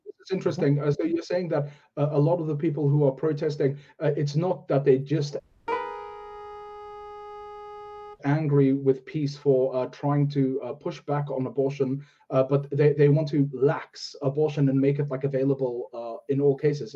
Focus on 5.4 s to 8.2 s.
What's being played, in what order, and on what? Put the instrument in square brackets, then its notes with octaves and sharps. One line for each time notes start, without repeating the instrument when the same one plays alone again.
[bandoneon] G#4 [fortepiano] A#4 B4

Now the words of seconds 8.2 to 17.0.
angry with PiS for uh, trying to uh, push back on abortion, uh, but they, they want to lax abortion and make it like available in all cases.